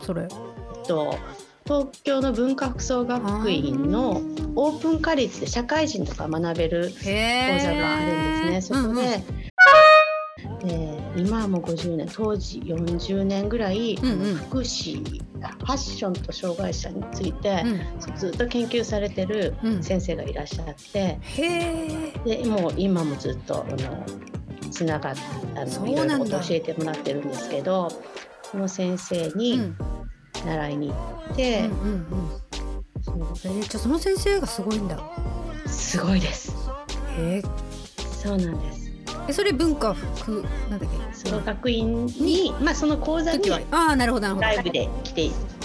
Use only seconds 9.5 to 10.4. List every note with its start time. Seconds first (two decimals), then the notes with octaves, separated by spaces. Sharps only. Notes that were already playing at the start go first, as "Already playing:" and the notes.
9.59 F#5
9.66 C#5
9.73 D#5